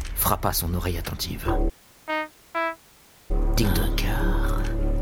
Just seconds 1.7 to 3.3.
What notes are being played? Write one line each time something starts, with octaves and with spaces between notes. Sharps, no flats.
D#4
E4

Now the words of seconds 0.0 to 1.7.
frappa son oreille attentive.